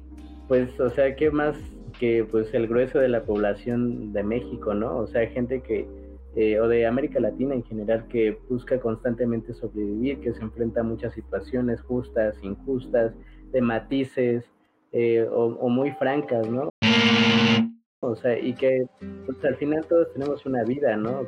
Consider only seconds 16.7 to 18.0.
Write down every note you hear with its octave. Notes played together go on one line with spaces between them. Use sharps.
A2 A#3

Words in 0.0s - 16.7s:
pues, o sea, ¿qué más que pues el grueso de la población de México, ¿no? O sea, gente que, eh, o de América Latina en general, que busca constantemente sobrevivir, que se enfrenta a muchas situaciones justas, injustas, de matices, eh, o, muy francas, ¿no?